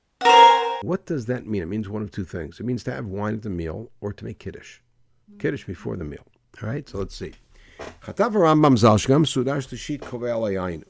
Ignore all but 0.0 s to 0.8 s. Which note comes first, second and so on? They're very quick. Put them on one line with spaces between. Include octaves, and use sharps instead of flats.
F#5 A#4 C5 G#5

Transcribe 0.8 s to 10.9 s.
What does that mean? It means one of two things. It means to have wine at the meal or to make kiddush. Mm. Kiddush before the meal. All right, so let's see. Chatav Rambam Zalshgam Sudash Tashit kovei alayin.